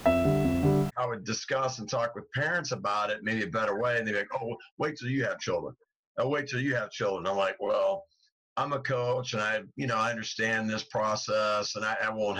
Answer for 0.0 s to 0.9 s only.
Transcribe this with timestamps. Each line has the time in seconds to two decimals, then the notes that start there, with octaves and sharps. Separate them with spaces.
0.06 F2 E5
0.25 D3 G3
0.44 F2
0.63 D3 G3